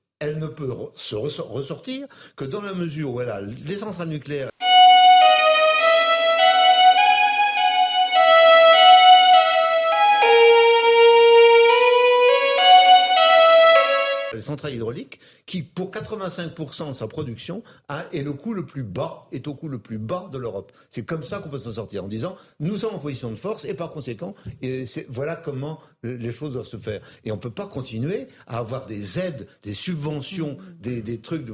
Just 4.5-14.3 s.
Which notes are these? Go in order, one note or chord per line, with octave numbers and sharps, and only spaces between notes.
F#5
D#5
E5
F#5
G#5
F#5
E5
F#5
E5
G#5
A#4
A#4
B4
C#5
F#5
F#5
E5
C#5